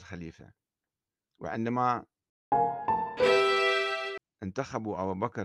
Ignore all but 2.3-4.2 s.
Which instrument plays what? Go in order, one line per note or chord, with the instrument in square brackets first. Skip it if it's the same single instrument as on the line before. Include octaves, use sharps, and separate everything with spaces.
[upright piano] A#4 F5 G#5
A5
[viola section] G4 E5 [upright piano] B4